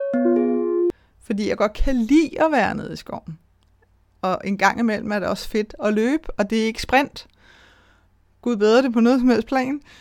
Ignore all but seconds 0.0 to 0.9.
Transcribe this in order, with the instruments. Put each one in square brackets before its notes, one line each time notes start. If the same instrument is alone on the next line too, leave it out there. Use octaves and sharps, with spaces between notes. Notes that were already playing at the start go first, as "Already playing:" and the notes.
Already playing: [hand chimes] C#5
B3
[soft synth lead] F4
[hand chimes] G#4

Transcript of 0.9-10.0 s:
Fordi jeg godt kan lide at være nede i skoven. Og en gang imellem er det også fedt at løbe, og det er ikke sprint. Gud bedre det på noget som helst plan.